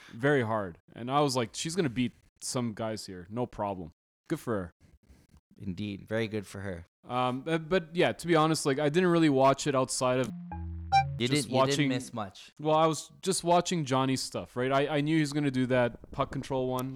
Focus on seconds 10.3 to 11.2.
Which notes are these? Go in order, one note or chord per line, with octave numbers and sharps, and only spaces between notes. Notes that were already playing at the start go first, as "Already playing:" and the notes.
Already playing: F3
E2
C#3 G5